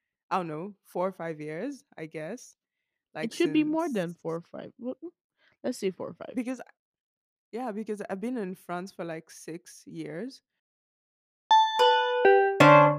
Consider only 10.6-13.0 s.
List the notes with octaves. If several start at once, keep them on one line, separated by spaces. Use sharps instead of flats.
A5
B4
G4
D3 C#4 D4 C5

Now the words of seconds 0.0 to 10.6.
I don't know, four or five years, I guess. It Like, should be more than four or five mm, let's say four or five because Yeah, because I've been in France for like six years.